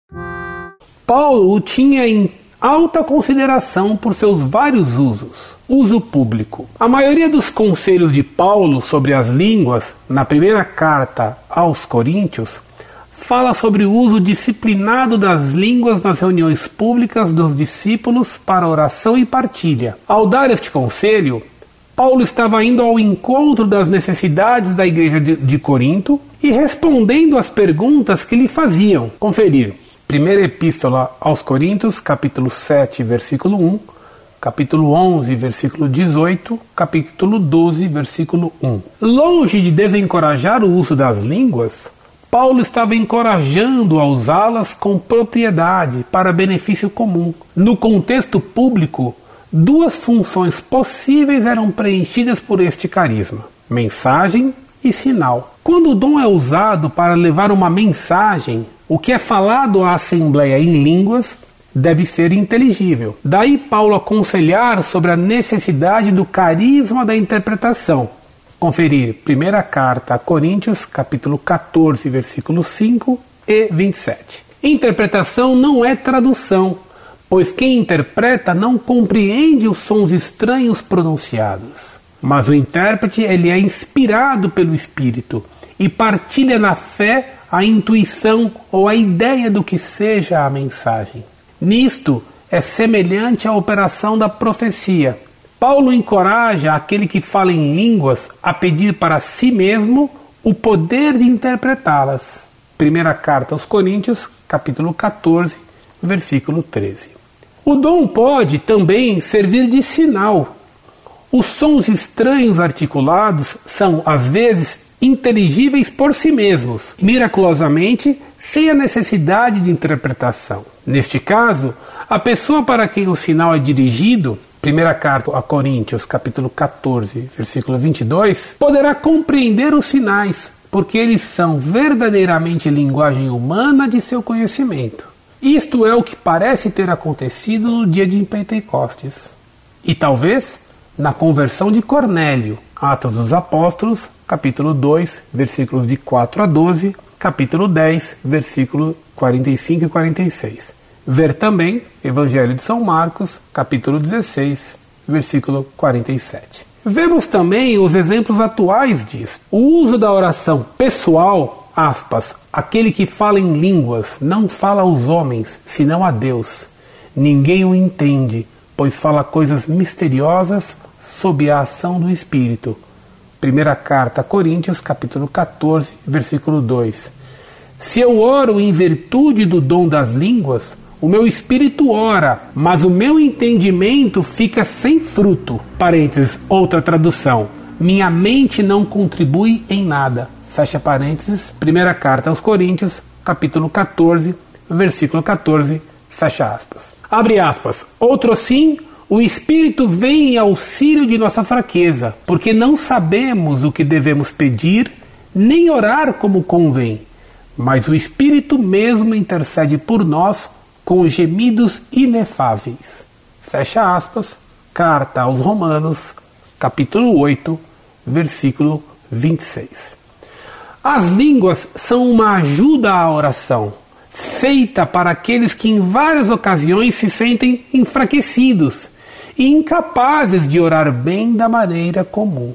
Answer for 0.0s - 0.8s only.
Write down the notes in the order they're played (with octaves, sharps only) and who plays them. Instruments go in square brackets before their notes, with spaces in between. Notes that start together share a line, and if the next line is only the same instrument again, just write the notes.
[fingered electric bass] B1 E2 [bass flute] F3 [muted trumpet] G4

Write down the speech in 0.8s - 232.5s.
Paulo o tinha em alta consideração por seus vários usos. Uso público. A maioria dos conselhos de Paulo sobre as línguas, na primeira carta aos Coríntios, fala sobre o uso disciplinado das línguas nas reuniões públicas dos discípulos para oração e partilha. Ao dar este conselho, Paulo estava indo ao encontro das necessidades da igreja de, de Corinto e respondendo às perguntas que lhe faziam. Conferir. Primeira Epístola aos Coríntios, capítulo 7, versículo 1, capítulo 11, versículo 18, capítulo 12, versículo 1. Longe de desencorajar o uso das línguas, Paulo estava encorajando a usá-las com propriedade para benefício comum. No contexto público, duas funções possíveis eram preenchidas por este carisma: mensagem e sinal. Quando o dom é usado para levar uma mensagem, o que é falado à Assembleia em línguas deve ser inteligível. Daí Paulo aconselhar sobre a necessidade do carisma da interpretação. Conferir primeira carta a Coríntios, capítulo 14, versículos 5 e 27. Interpretação não é tradução, pois quem interpreta não compreende os sons estranhos pronunciados. Mas o intérprete ele é inspirado pelo Espírito e partilha na fé a intuição ou a ideia do que seja a mensagem. Nisto é semelhante à operação da profecia. Paulo encoraja aquele que fala em línguas a pedir para si mesmo o poder de interpretá-las. Primeira carta aos Coríntios, capítulo 14, versículo 13. O dom pode também servir de sinal. Os sons estranhos articulados são, às vezes, inteligíveis por si mesmos, miraculosamente, sem a necessidade de interpretação. Neste caso, a pessoa para quem o sinal é dirigido, primeira carta a Coríntios, capítulo 14, versículo 22, poderá compreender os sinais, porque eles são verdadeiramente linguagem humana de seu conhecimento. Isto é o que parece ter acontecido no dia de Pentecostes. E talvez na conversão de Cornélio, Atos dos Apóstolos, capítulo 2, versículos de 4 a 12, capítulo 10, versículo 45 e 46. Ver também Evangelho de São Marcos, capítulo 16, versículo 47. Vemos também os exemplos atuais disso. O uso da oração pessoal, aspas, aquele que fala em línguas não fala aos homens, senão a Deus. Ninguém o entende, pois fala coisas misteriosas sob a ação do Espírito. Primeira carta a Coríntios, capítulo 14, versículo 2. Se eu oro em virtude do dom das línguas, o meu espírito ora, mas o meu entendimento fica sem fruto. Parênteses, outra tradução. Minha mente não contribui em nada. Fecha parênteses, primeira carta aos Coríntios, capítulo 14, versículo 14, fecha aspas. Abre aspas. Outro sim, o Espírito vem em auxílio de nossa fraqueza, porque não sabemos o que devemos pedir, nem orar como convém. Mas o Espírito mesmo intercede por nós com gemidos inefáveis. Fecha aspas, Carta aos Romanos, capítulo 8, versículo 26. As línguas são uma ajuda à oração, feita para aqueles que em várias ocasiões se sentem enfraquecidos e incapazes de orar bem da maneira comum.